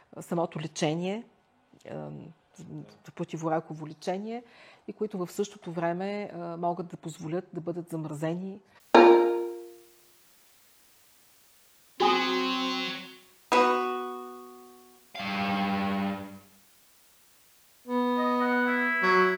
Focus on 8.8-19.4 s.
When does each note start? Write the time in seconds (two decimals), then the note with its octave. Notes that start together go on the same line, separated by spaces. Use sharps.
8.94 F4 A#4
12.00 F#3 C4 F#4 G#5 D#6
13.52 B3 F#4
15.16 G2 F5
17.88 B3
18.17 D#5
18.41 F#5
18.67 E4
19.03 F#3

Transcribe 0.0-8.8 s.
самото лечение противораково лечение и които в същото време могат да позволят да бъдат замразени